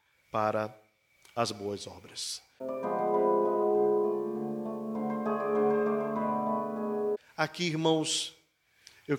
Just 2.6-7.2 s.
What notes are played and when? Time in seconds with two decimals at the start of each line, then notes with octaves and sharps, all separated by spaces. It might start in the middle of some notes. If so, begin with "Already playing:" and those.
Already playing: C3
2.69 D5
2.83 F3 G#3 B3 C5
2.99 C5
3.13 C3 B4
3.43 F3 G#3 B3
3.74 D3 C5
4.04 A3 D5
4.35 D3
4.65 A3
4.95 D3 C5
5.10 C5
5.25 A3 G#4
5.40 D5
5.55 D3 C5
5.70 C5
5.86 A3 D5
6.00 C5
6.16 B2 B4
6.46 A3
6.76 B2 G#4